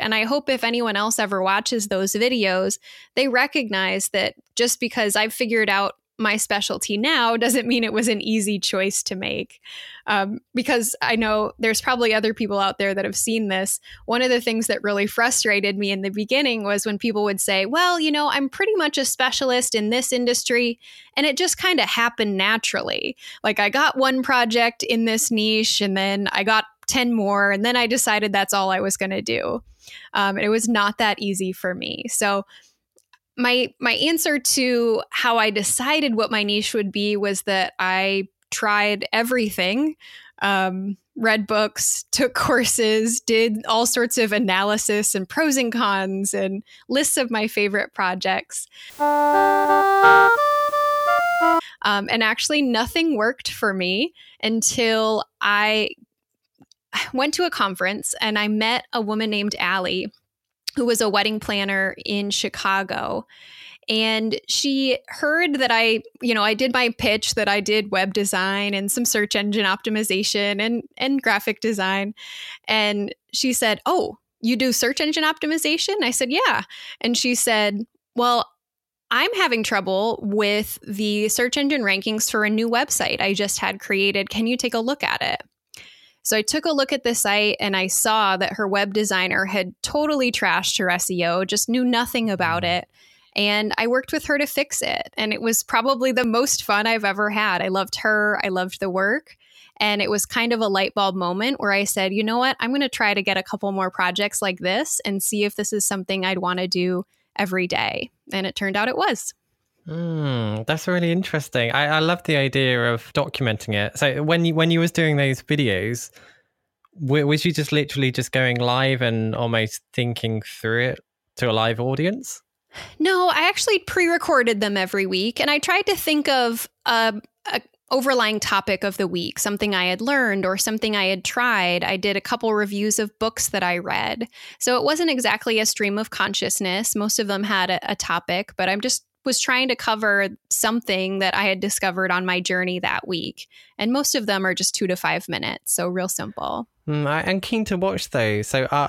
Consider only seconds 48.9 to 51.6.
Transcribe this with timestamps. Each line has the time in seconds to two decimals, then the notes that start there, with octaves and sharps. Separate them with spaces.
49.00 D4
49.33 G4
49.68 G4
50.03 A#4
50.37 D5
50.72 D5
51.07 F5
51.41 E4